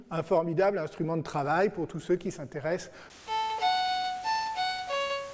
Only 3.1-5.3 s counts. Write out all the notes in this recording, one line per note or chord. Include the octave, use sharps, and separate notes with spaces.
A4
F#5
A5
F#5
C#5